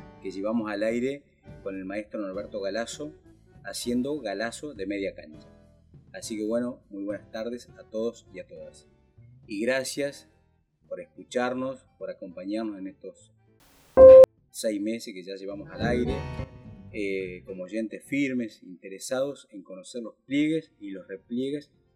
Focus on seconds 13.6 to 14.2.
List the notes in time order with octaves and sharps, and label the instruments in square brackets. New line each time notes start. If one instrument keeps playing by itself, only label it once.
[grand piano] C5